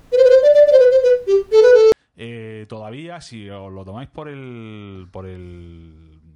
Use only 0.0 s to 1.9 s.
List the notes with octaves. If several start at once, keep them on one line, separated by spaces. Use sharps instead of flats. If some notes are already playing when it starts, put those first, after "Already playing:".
B4
C5
B4
C5
D5
D5
D5
C5
B4
C5
B4
G4
A4
B4
A4